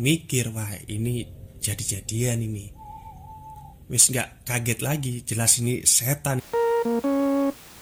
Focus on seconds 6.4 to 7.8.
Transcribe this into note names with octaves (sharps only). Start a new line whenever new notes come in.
A#4
A#3
C#4